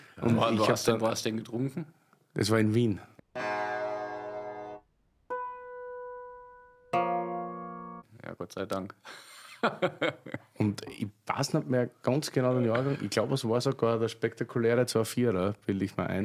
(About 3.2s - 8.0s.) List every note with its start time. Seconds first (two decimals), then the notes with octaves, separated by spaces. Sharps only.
3.35 G#2 B2
5.30 B4
6.93 F3 A#3 C#5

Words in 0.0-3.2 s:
Und ja, ich habe wo hast du den getrunken? Das war in Wien.